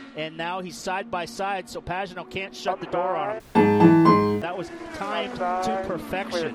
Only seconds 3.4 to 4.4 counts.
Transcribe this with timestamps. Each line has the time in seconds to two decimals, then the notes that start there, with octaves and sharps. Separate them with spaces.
3.55 G#2 A5
3.80 E3 A5
4.05 G#2 C6